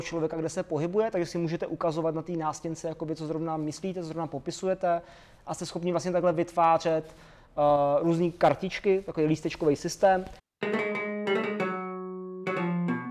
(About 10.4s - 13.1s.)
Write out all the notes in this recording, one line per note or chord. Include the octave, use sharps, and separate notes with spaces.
G#3
A3
G#3
G#3
G3
A3
G#3
F#3
F#3
F3
B2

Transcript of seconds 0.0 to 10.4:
člověka, kde se pohybuje, takže si můžete ukazovat na té nástěnce, jakoby, co zrovna myslíte, co zrovna popisujete a jste schopni vlastně takhle vytvářet uh, různé kartičky, takový lístečkový systém,